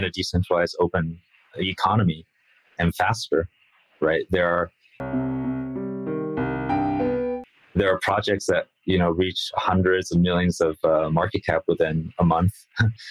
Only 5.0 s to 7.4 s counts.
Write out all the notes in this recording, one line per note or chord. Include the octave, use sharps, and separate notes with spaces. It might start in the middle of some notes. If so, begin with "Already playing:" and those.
Already playing: C2 C#5
C3
C3
G3
D#3
C2
G2 G5
B3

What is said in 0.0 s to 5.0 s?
a decentralized open economy and faster. Right there are